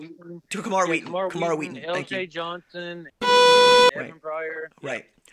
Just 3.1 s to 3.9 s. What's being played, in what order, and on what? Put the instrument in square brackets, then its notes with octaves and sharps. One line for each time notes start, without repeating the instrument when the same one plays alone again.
[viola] B4